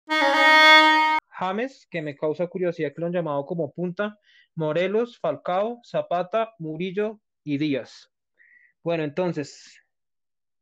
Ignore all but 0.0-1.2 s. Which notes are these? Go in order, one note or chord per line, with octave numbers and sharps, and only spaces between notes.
D#4
C#4
D#4